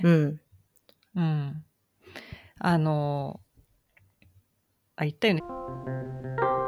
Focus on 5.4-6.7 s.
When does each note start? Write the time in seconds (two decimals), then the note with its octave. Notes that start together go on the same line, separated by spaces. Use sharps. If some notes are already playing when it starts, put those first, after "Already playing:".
Already playing: F4
5.49 C4
5.68 C3
5.87 C3
6.05 C3
6.24 C3
6.38 A#4
6.42 C4 G4 C5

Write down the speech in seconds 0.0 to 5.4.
うん。うん。あの、あ、行ったよね。